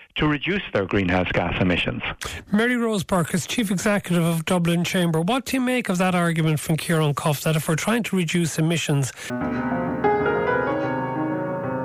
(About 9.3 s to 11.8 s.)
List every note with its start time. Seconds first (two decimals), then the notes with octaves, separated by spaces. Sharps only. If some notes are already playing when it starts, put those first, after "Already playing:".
Already playing: B2
9.41 D2
9.55 C3
9.71 F3
9.88 D2
10.04 D2 G#4
10.20 D2
10.26 A#4
10.35 F3
10.47 B4
10.51 C3
10.67 D#3 C#5
10.83 C3
10.99 F#3
11.16 D#3
11.32 F#3
11.47 F#3
11.64 C3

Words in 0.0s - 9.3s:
to reduce their greenhouse gas emissions. Mary Rose Burke is Chief Executive of Dublin Chamber. What do you make of that argument from Ciaran Cuffe that if we're trying to reduce emissions,